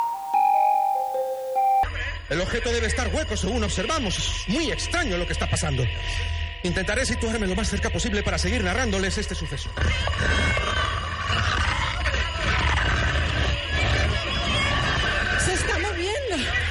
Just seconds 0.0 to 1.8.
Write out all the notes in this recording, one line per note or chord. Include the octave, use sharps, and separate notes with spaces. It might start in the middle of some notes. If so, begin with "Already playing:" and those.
Already playing: A#5
G5
G5 G#5
D#5
G5
C5
C5
C5
G5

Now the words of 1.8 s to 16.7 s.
El objeto debe estar hueco según observamos. Es muy extraño lo que está pasando. Intentaré situarme lo más cerca posible para seguir narrándoles este suceso. Se está moviendo.